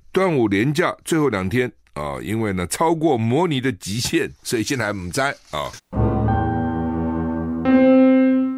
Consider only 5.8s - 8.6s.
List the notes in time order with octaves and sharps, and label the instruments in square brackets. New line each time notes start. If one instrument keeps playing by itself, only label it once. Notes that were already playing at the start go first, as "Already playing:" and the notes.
[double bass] C#2 A2
[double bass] E2 [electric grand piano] G5
[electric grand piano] C4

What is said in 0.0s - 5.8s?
端午连假最后两天。啊，因为呢超过模拟的极限，所以现在还不摘啊。